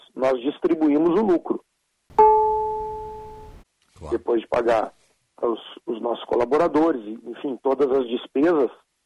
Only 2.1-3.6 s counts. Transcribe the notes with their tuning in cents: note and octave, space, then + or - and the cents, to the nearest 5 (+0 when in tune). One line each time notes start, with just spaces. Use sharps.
A4 -40 A5 -25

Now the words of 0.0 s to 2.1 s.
nós distribuímos o lucro.